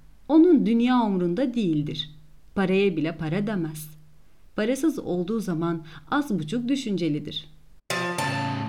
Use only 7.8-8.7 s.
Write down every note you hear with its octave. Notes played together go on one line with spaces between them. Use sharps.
F3
A2 C#3 A5